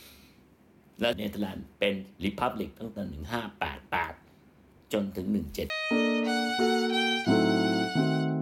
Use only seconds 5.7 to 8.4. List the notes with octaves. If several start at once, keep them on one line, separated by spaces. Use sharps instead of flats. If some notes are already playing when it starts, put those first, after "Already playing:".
Already playing: D#5
A#3 D4 A4 D5
F#5
A#3 F#4 A4
G5
A2 F#3 C4 D#4 A4 F#5
D#3 A3 C4 F#4